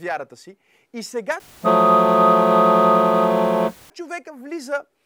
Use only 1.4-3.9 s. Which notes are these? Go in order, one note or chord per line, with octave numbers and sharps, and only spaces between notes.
F3 F#3 A3 D#6